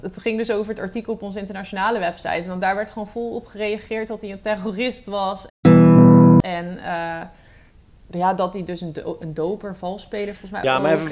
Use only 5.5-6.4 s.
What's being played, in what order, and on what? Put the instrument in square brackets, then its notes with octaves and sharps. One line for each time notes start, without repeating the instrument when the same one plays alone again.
[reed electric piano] B2 G3 B3 [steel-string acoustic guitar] E3
[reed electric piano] B2 G3 B3